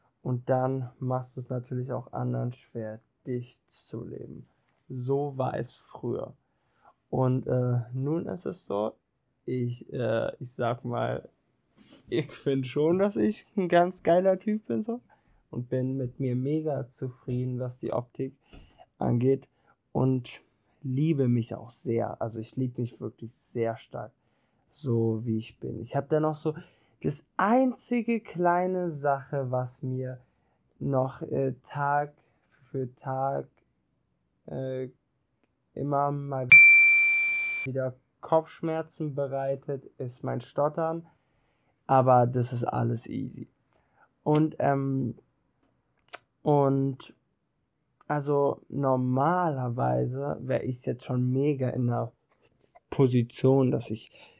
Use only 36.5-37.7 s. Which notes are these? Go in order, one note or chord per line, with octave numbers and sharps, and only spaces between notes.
D7